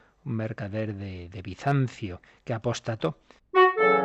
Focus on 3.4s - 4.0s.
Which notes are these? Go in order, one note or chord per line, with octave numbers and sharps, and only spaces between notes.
F#4
E2 C#3 F#3 C#4 A4